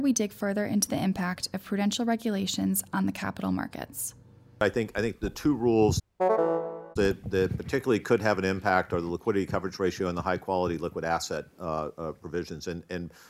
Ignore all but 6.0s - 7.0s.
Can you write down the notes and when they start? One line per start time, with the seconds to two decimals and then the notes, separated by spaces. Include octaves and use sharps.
6.21 F#3
6.29 A3
6.38 E3